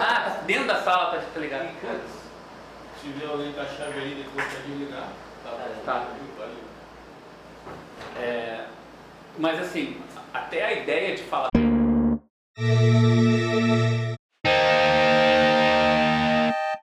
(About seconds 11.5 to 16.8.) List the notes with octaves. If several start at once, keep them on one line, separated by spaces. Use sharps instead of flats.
D2 A#3
A#2 A4 E5 D6 E6 A#6
A#3 D#4 C5 D#5 G5 A5